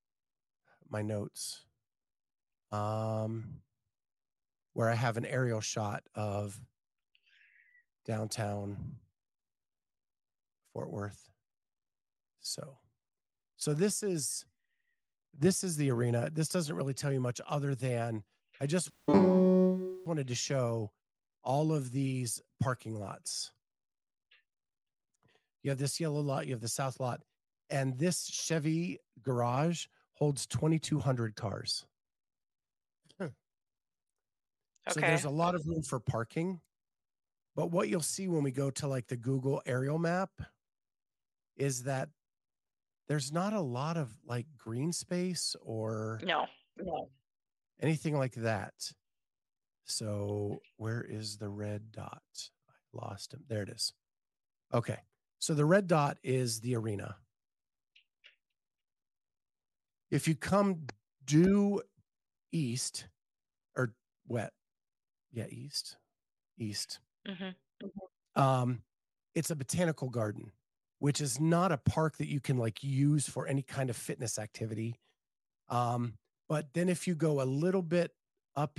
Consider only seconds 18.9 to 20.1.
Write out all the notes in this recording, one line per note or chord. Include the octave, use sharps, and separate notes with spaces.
D3
G2
F#3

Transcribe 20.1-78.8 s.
wanted to show all of these parking lots. You have this yellow lot, you have the south lot, and this Chevy garage holds 2,200 cars. So Okay. there's a lot of room for parking. But what you'll see when we go to like the Google aerial map is that there's not a lot of like green space or No, no. anything like that. So where is the red dot? I lost him. There it is. Okay. So the red dot is the arena. If you come due east or wet, yeah, east, east, hmm um, it's a botanical garden, which is not a park that you can like use for any kind of fitness activity. Um, but then if you go a little bit up